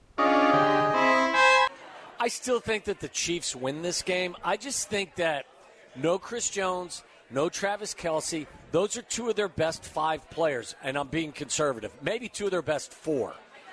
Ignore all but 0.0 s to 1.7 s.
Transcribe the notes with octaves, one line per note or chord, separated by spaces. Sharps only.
C#4 D4 F4 G#4 D#5
D3 G4
C4 E4
C5 G#5 B5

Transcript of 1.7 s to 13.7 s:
I still think that the Chiefs win this game. I just think that no Chris Jones, no Travis Kelce, those are two of their best five players, and I'm being conservative. Maybe two of their best four.